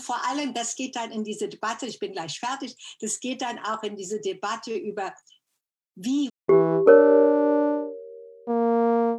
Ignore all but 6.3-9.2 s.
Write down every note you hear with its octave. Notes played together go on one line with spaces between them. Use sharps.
E3 G4
D4 A#4 C#5
A#3